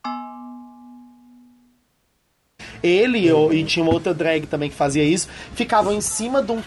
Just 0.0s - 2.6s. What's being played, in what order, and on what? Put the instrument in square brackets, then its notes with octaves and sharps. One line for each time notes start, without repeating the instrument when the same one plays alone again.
[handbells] B3 G#5 C6 D6